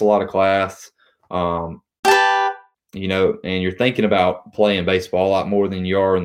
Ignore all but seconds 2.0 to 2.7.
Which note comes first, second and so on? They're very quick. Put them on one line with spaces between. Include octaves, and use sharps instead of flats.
G4 A5 B4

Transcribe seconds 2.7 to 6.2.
you know, and you're thinking about playing baseball a lot more than you are in